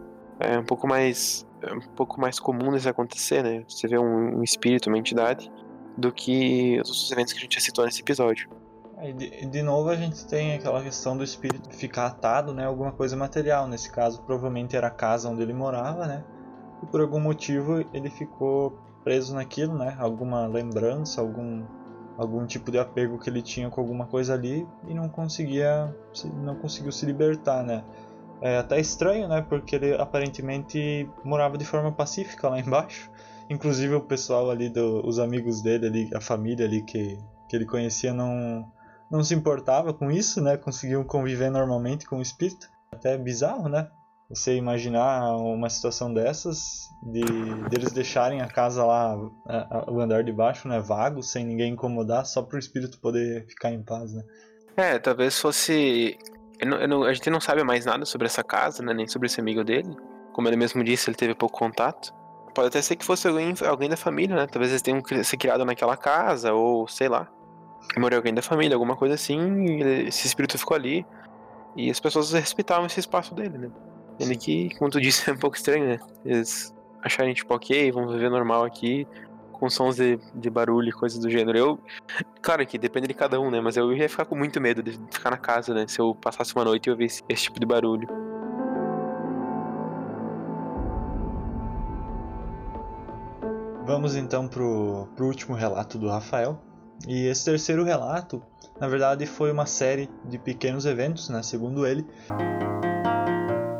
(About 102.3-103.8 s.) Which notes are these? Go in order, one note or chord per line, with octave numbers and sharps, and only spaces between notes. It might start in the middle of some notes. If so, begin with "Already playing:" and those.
Already playing: G#2 G#3 A#3 C4
F3
G#2
F3
G#2 A#3
F3
A#2